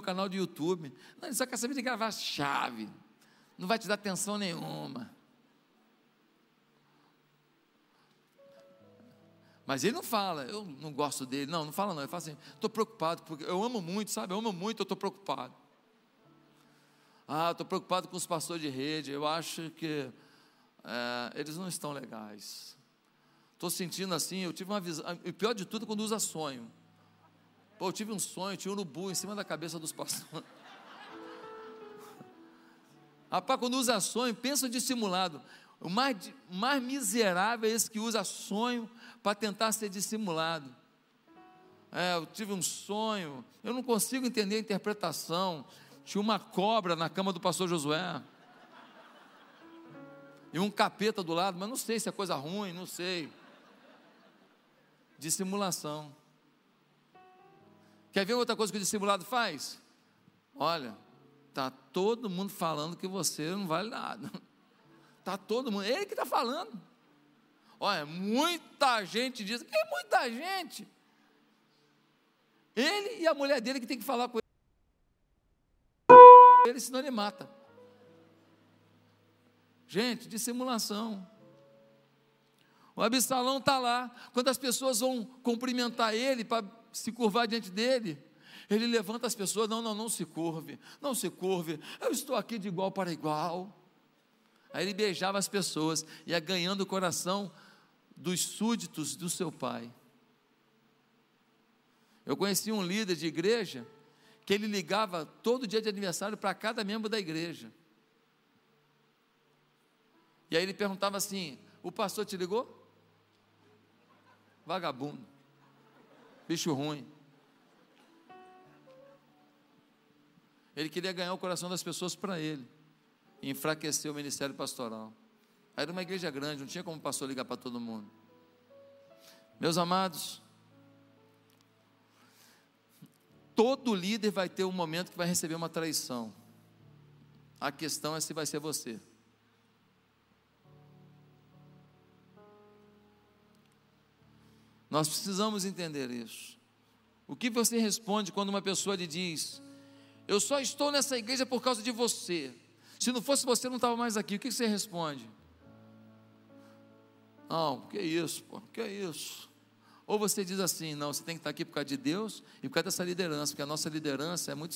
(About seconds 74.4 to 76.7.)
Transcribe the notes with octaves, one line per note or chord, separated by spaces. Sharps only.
B4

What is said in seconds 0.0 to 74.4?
canal de YouTube. Não, ele só quer saber de gravar chave. Não vai te dar atenção nenhuma. Mas ele não fala, eu não gosto dele. Não, não fala não. Ele fala assim, estou preocupado, porque eu amo muito, sabe? Eu amo muito, eu estou preocupado. Ah, estou preocupado com os pastores de rede. Eu acho que é, eles não estão legais. Estou sentindo assim, eu tive uma visão. E pior de tudo, quando usa sonho. Pô, eu tive um sonho, tinha um urubu em cima da cabeça dos pastores. Rapaz, quando usa sonho, pensa dissimulado. O mais, mais miserável é esse que usa sonho para tentar ser dissimulado. É, eu tive um sonho, eu não consigo entender a interpretação. Tinha uma cobra na cama do pastor Josué. E um capeta do lado, mas não sei se é coisa ruim, não sei dissimulação. Quer ver outra coisa que o dissimulado faz? Olha, tá todo mundo falando que você não vale nada. Tá todo mundo, ele que está falando. Olha, muita gente diz, que muita gente. Ele e a mulher dele que tem que falar com